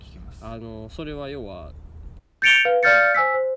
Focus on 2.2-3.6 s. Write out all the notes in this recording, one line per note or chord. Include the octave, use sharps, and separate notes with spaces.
G6 A6 C#7 D7 F7 G7
B4 F5
D5 F5 F6 G6 A6 C#7
C5 G#5 E6 B6
C5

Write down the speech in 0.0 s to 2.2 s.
聞けます。あのそれは要は